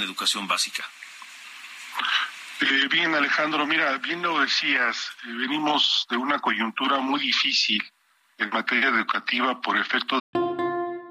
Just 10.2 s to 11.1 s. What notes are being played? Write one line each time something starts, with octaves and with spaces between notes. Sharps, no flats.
F4
F4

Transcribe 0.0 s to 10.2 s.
educación básica? Eh, bien, Alejandro, mira, bien lo decías, eh, venimos de una coyuntura muy difícil en materia educativa por efecto